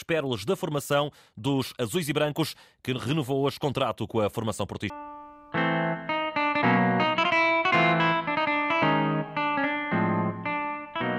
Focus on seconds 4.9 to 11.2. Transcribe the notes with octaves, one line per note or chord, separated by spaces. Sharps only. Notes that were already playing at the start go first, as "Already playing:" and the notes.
Already playing: D4
E3 A3 C4
D#4
D4
D4
B2 F#3 A#3 C#4
D#4
E4
F4
E4
F#4
E3 A3 C4 F4
E4
D4
D#4
D4
E4
D#3 G#3 C#4 D#4
D4
C#4
D4
A2 F3 G#3 C4
D4
E4
B2 F#3 A#3 D#4